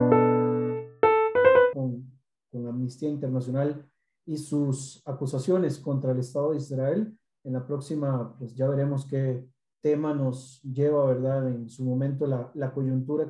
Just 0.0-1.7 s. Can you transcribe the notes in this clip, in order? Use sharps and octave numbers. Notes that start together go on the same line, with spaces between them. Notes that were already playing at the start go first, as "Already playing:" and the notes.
Already playing: B2 B3 D4
A4
A4
B4
C5
B4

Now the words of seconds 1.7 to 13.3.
con, con Amnistía Internacional y sus acusaciones contra el Estado de Israel. En la próxima, pues ya veremos qué tema nos lleva, ¿verdad? En su momento la, la coyuntura